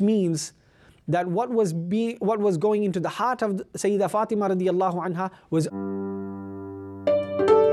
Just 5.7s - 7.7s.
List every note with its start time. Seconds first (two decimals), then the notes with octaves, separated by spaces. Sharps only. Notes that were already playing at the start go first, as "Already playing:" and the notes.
Already playing: G2
7.07 D5
7.39 G4
7.48 A4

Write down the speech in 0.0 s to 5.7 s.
means that what was being, what was going into the heart of Sayyida Fatima radiallahu anha was